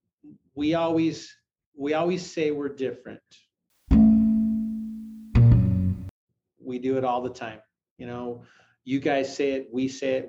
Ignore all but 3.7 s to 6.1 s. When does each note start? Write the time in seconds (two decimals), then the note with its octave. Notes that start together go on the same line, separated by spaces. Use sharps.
3.91 A3 C#4
5.35 A#2
5.51 F#2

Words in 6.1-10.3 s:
We do it all the time. You know, you guys say it, we say it.